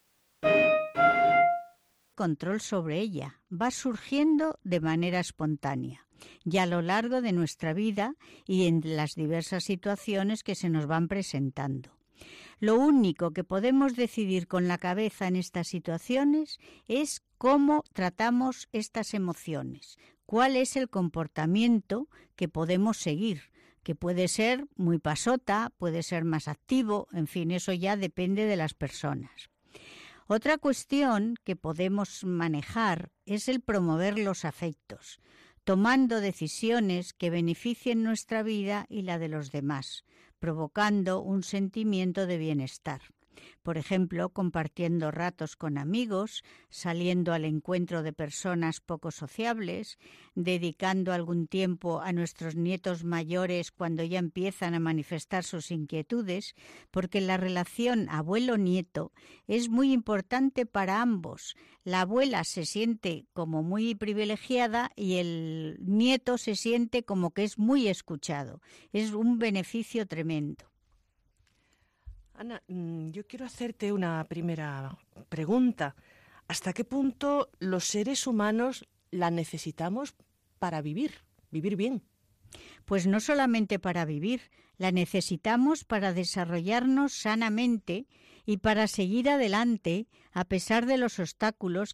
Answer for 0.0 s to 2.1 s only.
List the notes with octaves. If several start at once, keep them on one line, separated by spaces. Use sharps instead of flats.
D#5
F5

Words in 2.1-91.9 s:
control sobre ella. Va surgiendo de manera espontánea y a lo largo de nuestra vida y en las diversas situaciones que se nos van presentando. Lo único que podemos decidir con la cabeza en estas situaciones es cómo tratamos estas emociones, cuál es el comportamiento que podemos seguir, que puede ser muy pasota, puede ser más activo, en fin, eso ya depende de las personas. Otra cuestión que podemos manejar es el promover los afectos, tomando decisiones que beneficien nuestra vida y la de los demás, provocando un sentimiento de bienestar por ejemplo, compartiendo ratos con amigos, saliendo al encuentro de personas poco sociables, dedicando algún tiempo a nuestros nietos mayores cuando ya empiezan a manifestar sus inquietudes, porque la relación abuelo-nieto es muy importante para ambos. La abuela se siente como muy privilegiada y el nieto se siente como que es muy escuchado. Es un beneficio tremendo. Ana, mm, yo quiero hacerte una primera pregunta. ¿Hasta qué punto los seres humanos la necesitamos para vivir, vivir bien? Pues no solamente para vivir, la necesitamos para desarrollarnos sanamente y para seguir adelante a pesar de los obstáculos